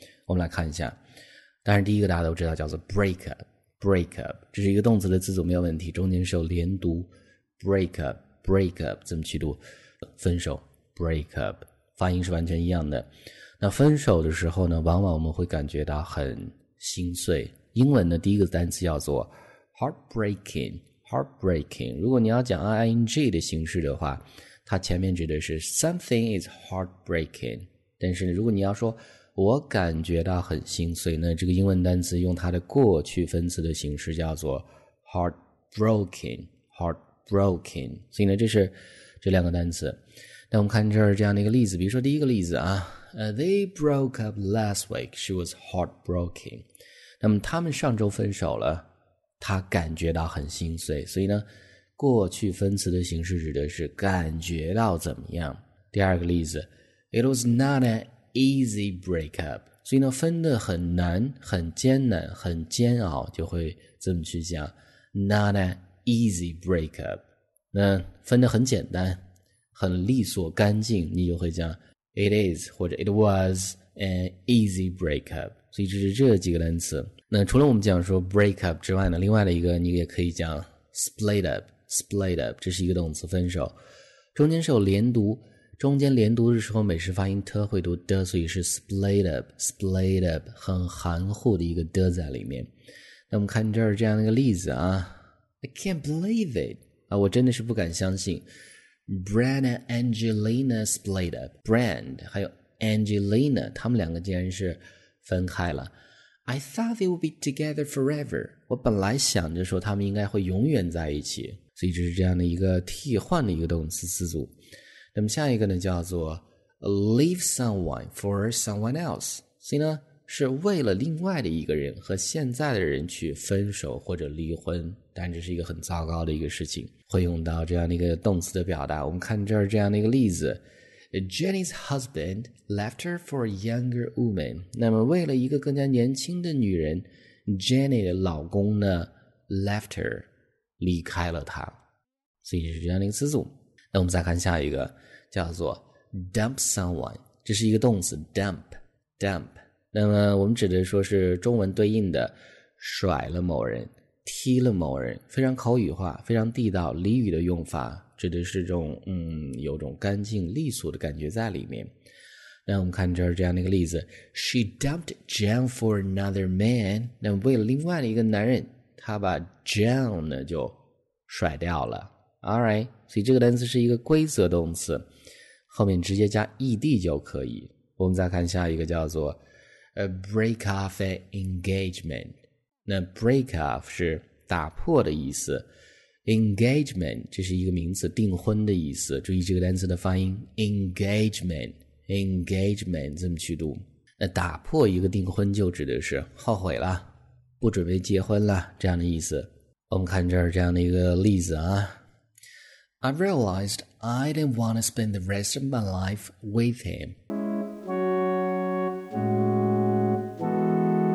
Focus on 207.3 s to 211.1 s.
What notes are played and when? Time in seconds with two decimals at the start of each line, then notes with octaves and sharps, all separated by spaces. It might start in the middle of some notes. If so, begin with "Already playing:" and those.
Already playing: G#3 C#4 E4
207.85 F#3 C#4 F#4 C#5
209.12 A2 G#3 C#4 F#4
210.40 E3 G#3 B3 F#4 A4